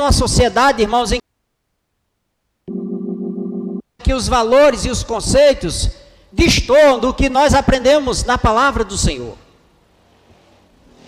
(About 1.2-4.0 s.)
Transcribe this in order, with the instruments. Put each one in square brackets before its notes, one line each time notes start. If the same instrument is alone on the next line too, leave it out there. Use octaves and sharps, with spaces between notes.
[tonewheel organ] F#3 G3 A3 B3 F4 G4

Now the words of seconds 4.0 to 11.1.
que os valores e os conceitos destoam do que nós aprendemos na palavra do Senhor.